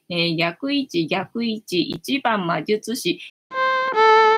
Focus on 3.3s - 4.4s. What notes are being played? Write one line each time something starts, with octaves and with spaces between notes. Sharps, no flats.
C5
A4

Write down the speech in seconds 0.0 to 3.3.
えー、逆位置、逆位置、一番魔術師。